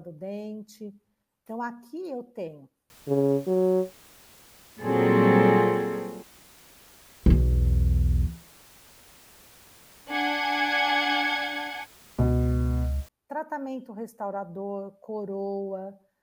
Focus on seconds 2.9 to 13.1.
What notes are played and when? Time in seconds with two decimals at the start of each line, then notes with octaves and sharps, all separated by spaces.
3.08 C#3
3.47 F#3
4.82 A#2 F#3 G3 C4 G#4 A4
7.26 B1 E2
10.09 D4 F#5 G#5 G#6 C#7
12.19 C#2 B2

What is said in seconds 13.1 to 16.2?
tratamento restaurador, coroa.